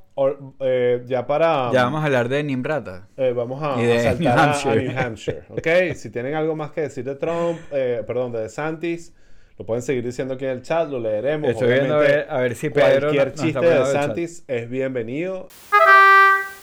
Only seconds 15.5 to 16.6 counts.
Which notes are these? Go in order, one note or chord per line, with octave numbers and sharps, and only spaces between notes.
G#4
E5
G4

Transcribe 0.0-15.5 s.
or- eh, ya para... ya vamos a hablar de Nimbrata. Vamos a, Y de a saltar New a- a, Hampshire. New Hampshire. ¿ok? si tienen algo más que decir de Trump, perdón, de DeSantis, lo pueden seguir diciendo aquí en el chat, lo leeremos. Estoy viendo a Obviamente, ver, a ver si Pedro Cualquier nos chiste de. DeSantis es bienvenido,